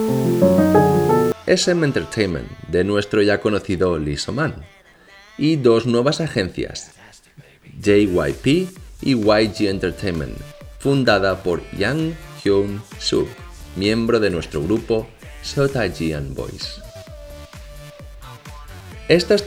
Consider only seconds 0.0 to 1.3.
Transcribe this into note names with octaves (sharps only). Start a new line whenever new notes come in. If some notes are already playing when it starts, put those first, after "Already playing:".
Already playing: A3 A4
C3
F3
F#2 C#4 C#5
F#2 D#4 D#5
D3 G#4 G#5
F3
B2 A4 A5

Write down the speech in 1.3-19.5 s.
SM Entertainment, de nuestro ya conocido Lee Man, y dos nuevas agencias, JYP y YG Entertainment, fundada por Yang Hyun Soo, miembro de nuestro grupo Sotajian Boys. Estas